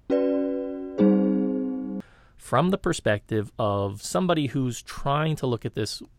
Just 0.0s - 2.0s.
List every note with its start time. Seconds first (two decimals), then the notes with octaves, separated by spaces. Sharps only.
0.10 C#4 F#4 B4 D5
0.98 G3 C4 D#4 G#4 C5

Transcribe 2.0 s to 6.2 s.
from the perspective of somebody who's trying to look at this